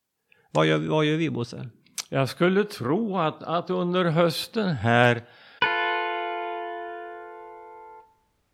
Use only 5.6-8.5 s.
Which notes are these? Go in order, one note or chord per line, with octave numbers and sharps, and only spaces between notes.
F4 A4 B4